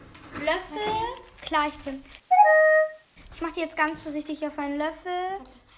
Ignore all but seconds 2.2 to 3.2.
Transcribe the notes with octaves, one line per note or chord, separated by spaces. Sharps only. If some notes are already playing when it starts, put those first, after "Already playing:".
F#5
G#5
D#5